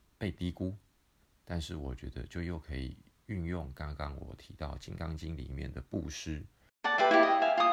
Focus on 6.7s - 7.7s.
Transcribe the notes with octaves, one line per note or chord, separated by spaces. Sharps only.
A4 D5 F#5 A5
G4 B4 C5 E5
E4 F4 G4
D#5
E5 F5 G#5
F4 D#6